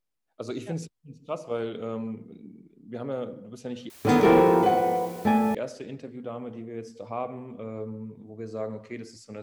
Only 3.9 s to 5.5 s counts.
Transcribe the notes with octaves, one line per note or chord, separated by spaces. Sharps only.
D3 D#3 B3
F3 E4 F#4 G4 A4 A#4
B4 F#5
A3 D5 G#5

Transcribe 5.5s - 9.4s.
erste Interviewdame, die wir jetzt haben, ähm, wo wir sagen, okay, das ist so eine